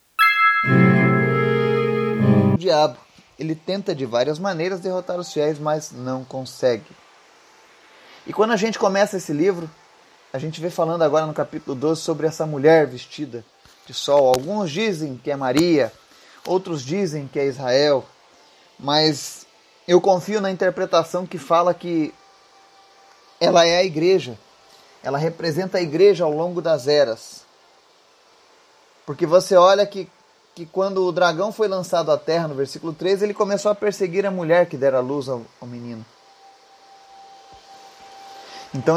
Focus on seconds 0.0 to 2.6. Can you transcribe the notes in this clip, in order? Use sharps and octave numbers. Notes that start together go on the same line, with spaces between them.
E6 G#6 C7
A2 C3 F#3
A3 G#4 A#4
G#2 C3 G3